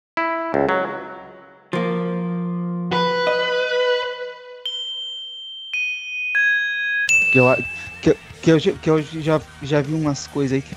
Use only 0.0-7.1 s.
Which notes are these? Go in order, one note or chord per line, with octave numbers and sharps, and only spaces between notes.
E4
C#2
F#3
F3 A#3
B4
D#5
G7
D#7
G#6